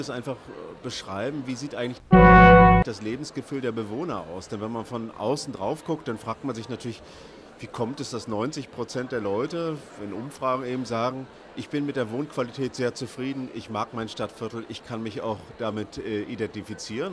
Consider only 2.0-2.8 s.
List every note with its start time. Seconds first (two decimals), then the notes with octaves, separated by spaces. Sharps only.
2.12 G#1 F3 F#3 F#4 B4